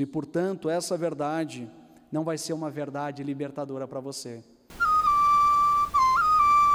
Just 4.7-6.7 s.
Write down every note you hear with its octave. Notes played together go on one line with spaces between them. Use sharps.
F6
D#6
D#6
D6
D6
C6
F6
D#6
D6